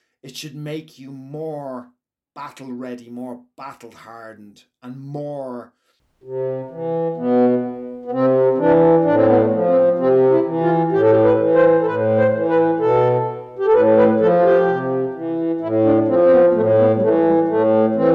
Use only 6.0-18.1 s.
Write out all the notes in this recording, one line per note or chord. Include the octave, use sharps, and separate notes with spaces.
C3
E3
B2 B3
B3
C3 C4
C4
E3 D4
A2 D4
C4
B3
A3
F3
C4
C3 C4
E4
E3
F4
A2 G4
A4
G4
B4
E3
C5
A4
A2 B4
C5
E3
B4
B2 A4
G4
A4
A2 B4
B4
F3 A4
F4
G4
C3
E3
A2 E4
D4
F3 C4
C4
B3
A2 A3
B3
G3
E3 A3
G3
A2 A3
E3 C4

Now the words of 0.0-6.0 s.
It should make you more battle ready, more battle hardened, and more